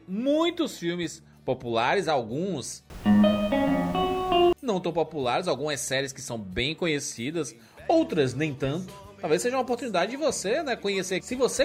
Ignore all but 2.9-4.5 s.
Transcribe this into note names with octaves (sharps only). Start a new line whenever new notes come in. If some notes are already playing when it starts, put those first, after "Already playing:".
G#2
D#5
C#4
F2
F#4
F4